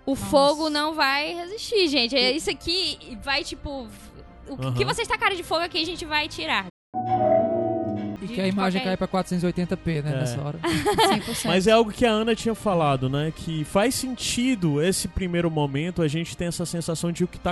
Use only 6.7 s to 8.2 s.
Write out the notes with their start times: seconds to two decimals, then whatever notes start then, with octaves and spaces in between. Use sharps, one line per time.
6.94 A#2 F#5
7.09 F#5
7.16 G#3 D#5
7.25 E5
7.39 A#2
7.62 E4
7.84 G#2